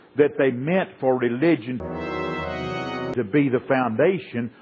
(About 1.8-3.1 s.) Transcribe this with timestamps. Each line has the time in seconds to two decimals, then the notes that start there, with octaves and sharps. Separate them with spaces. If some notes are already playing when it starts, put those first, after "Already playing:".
Already playing: E2 D#3 F#3
1.88 C5 E5
2.41 E2 C3 F#3 D#5 F#5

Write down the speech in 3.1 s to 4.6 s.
to be the foundation